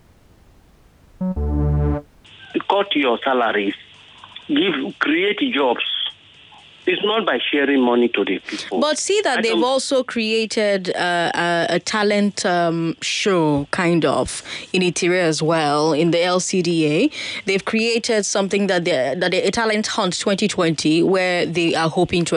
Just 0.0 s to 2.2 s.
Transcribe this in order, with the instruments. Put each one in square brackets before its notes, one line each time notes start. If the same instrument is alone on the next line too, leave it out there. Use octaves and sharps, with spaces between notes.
[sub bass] F#3
[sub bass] D2 [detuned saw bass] D3